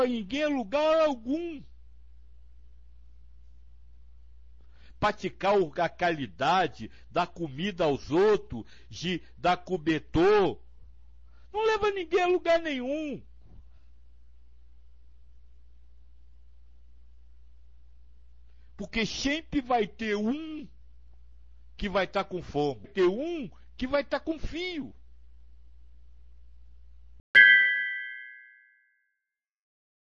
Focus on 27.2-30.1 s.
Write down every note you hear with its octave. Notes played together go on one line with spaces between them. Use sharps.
G6 G#6 B6 C7 G7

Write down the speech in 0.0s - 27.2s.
ninguém a lugar algum. praticar a qualidade da comida aos outros, de dar cobertor. Não leva ninguém a lugar nenhum. Porque sempre vai ter um que vai estar tá com fome, ter um que vai estar tá com fio.